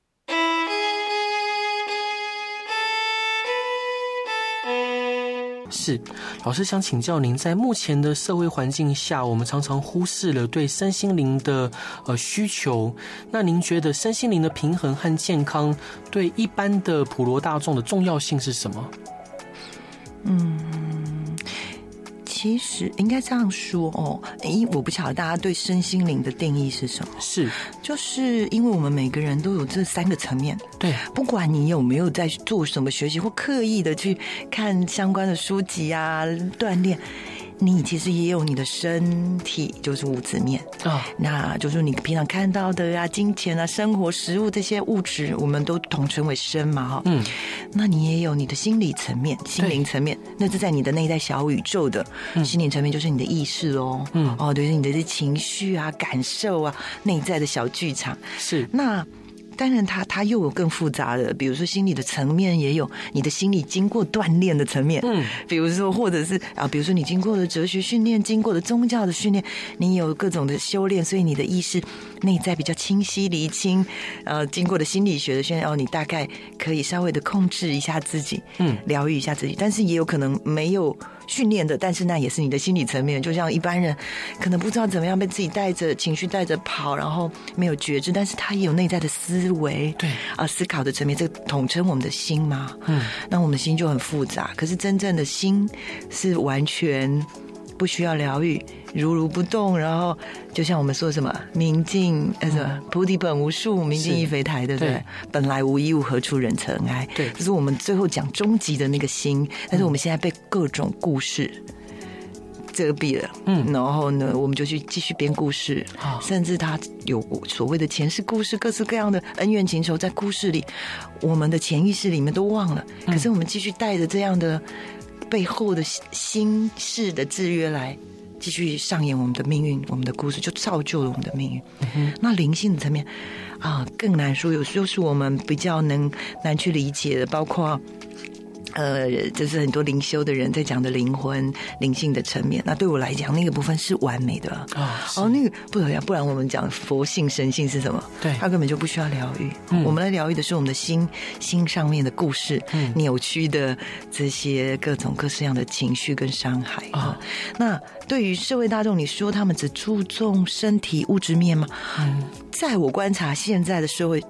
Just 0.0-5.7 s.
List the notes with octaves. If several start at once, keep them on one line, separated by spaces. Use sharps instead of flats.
E4
G#4
G#4
G#4
A4
B4
A4
B3